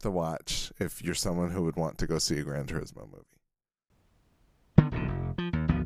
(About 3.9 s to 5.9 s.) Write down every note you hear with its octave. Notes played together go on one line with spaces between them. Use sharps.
D3 D#3 B3
D1 B1 D3
F1
F3
D#2
G#1 D2 F3 B3